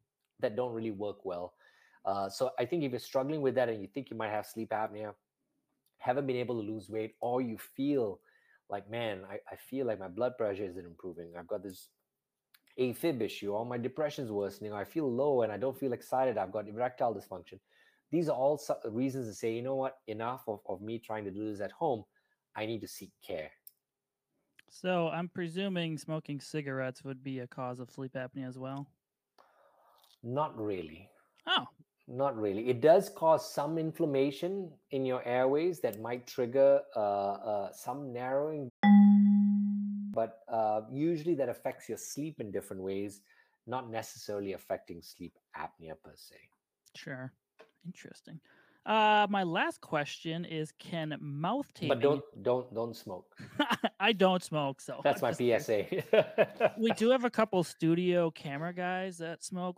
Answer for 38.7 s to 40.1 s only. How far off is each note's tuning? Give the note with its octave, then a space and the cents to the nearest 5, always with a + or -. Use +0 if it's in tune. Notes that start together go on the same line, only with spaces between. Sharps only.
G#3 -35